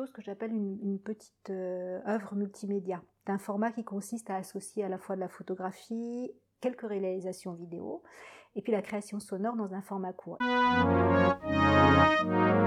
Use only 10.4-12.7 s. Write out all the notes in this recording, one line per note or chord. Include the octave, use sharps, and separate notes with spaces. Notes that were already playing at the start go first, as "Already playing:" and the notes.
Already playing: B3 B4
F#2 F3 A#3 C#4
C#4 C#5
F2 C#3 G#3 C#4 D#4 D#5
G#2 F#3 A#3 D#4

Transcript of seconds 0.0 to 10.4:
ce que j'appelle une, petite œuvre multimédia d'un format qui consiste à associer à la fois de la photographie, quelques réalisations vidéo, et puis la création sonore dans un format court.